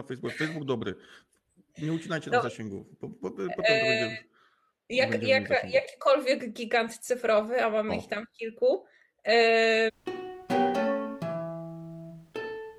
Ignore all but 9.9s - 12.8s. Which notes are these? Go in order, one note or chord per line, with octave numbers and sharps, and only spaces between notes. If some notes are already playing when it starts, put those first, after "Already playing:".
F#4
F#3 B3 G4 A#4 G5
A3 C#4 A4
E3
A4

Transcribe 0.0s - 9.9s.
Facebook. Facebook dobry. Nie ucinajcie no, na zasięgów. Po, po, potem e, będzie... Jak, jak, jakikolwiek gigant cyfrowy, a mamy o. ich tam kilku,